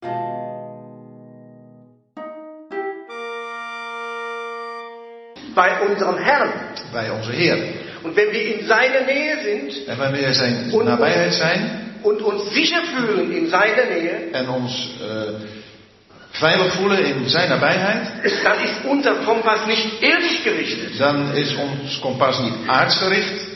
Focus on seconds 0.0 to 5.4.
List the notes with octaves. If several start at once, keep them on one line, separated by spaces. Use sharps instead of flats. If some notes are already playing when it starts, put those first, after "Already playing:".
B2 D#3 G#3 F4 F5 A5
D#4
E4 G4
A#3 A#4 D6